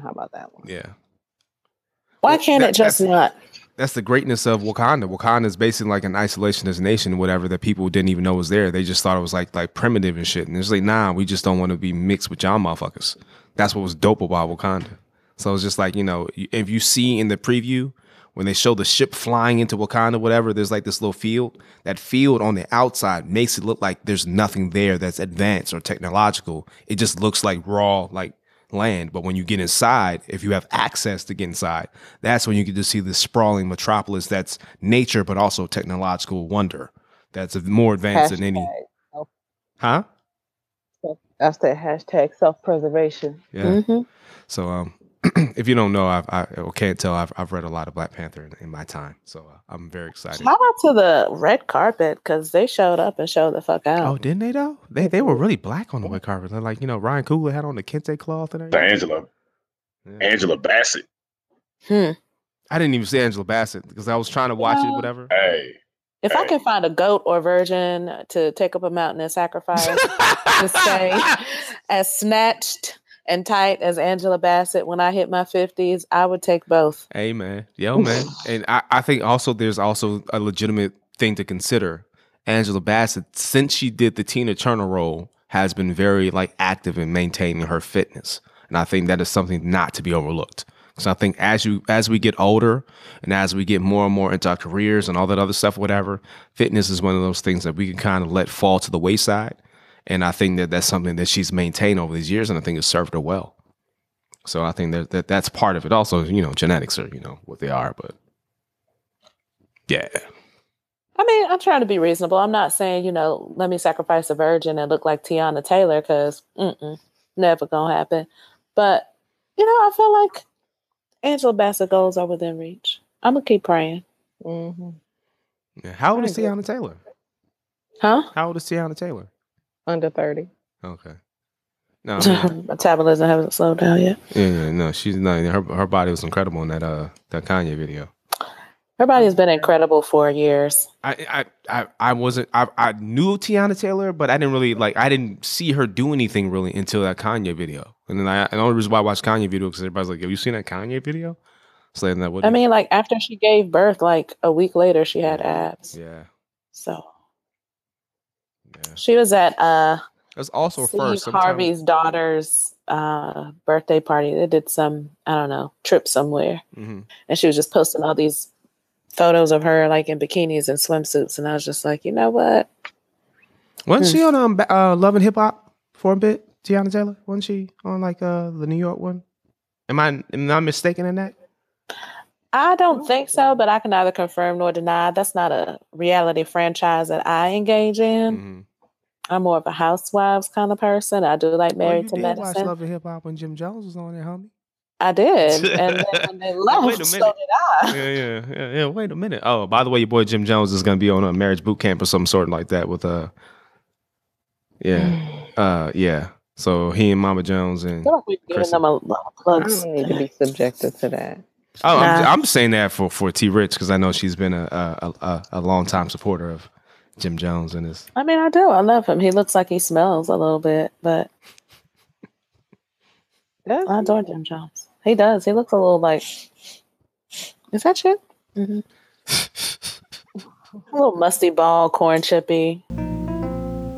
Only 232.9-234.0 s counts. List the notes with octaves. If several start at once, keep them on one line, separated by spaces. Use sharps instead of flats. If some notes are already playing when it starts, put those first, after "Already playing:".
Already playing: B1 A#2 F3
D#4
E4
C4